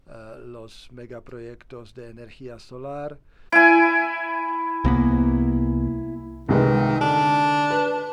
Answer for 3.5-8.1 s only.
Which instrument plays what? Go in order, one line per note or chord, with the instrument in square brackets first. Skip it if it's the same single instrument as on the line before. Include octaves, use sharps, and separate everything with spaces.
[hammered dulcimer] E4 G#5
[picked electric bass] C2 A#3 B3
[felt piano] C2 G#3 B4 [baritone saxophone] D#3
[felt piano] D3 [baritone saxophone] D4
[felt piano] B4